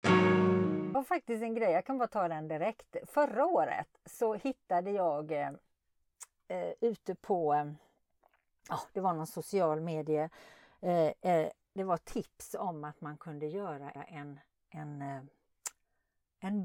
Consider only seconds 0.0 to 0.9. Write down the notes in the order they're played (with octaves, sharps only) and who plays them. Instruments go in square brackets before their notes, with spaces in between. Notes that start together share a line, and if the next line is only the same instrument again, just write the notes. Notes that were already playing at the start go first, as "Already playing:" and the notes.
[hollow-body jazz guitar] G#2 B2 D#3 F#3 C#5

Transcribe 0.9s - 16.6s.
har faktiskt en grej, jag kan bara ta den direkt. Förra året så hittade jag eh, eh ute på, eh, det var någon social medie, eh, eh, det var tips om att man kunde göra en, en, eh, en